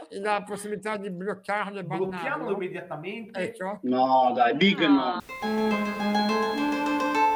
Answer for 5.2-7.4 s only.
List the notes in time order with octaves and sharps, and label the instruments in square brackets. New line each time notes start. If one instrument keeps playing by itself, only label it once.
[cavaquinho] C5
[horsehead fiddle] A3 [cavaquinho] G#5
[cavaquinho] G#5
[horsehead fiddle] G#3 [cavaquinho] C5
[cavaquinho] C5
[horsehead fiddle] G#3 [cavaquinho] G#5
[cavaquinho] G#5
[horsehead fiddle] A3 [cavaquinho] C5
[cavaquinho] G#5
[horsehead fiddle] D4 [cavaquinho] C5
[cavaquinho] C5
C5
C5
A4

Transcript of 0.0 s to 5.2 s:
la possibilità di bloccarlo e Blocchiamolo bannarlo? immediatamente. Ecco. No, dai, Big no, No.